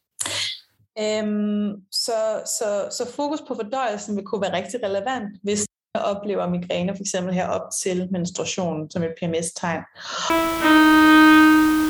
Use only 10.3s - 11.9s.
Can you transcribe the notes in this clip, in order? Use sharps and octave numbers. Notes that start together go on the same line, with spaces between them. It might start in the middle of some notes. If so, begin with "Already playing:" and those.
Already playing: E4
D#4